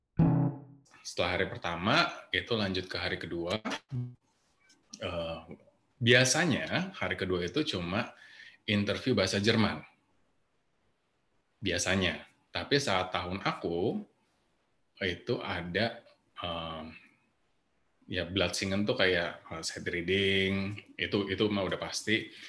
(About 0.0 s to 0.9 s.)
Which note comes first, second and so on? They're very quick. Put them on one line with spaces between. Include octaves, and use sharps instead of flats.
E3 C4 C#4 C3